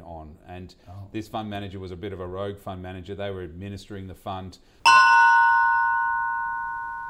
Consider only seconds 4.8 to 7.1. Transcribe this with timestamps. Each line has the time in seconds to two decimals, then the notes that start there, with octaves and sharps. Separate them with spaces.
4.86 A#5 C6 F#6